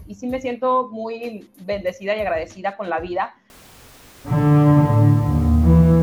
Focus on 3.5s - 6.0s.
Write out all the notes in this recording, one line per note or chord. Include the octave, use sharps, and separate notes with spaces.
D3
A2 D3
D#2
E3